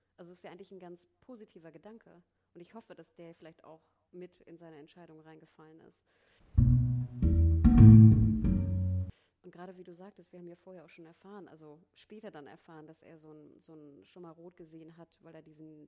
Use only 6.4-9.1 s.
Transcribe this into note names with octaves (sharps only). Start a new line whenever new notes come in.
B2
E2
B3
A2
G#1
F#2